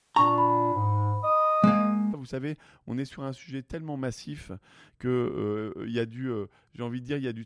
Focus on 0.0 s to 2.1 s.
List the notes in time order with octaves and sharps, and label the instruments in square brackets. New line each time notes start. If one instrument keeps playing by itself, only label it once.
[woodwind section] A#2 D4 [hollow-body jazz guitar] A#5 [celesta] C#6
[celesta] B5
[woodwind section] G#2
D#5 D#6
[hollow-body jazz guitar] G#3 A#3